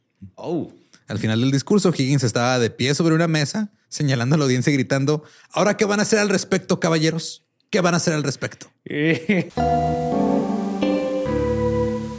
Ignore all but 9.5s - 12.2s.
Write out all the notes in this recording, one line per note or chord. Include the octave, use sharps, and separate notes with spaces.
D#2 B3 F5
G3 A3 C#4
G3
D4 C5
D2 A2 B4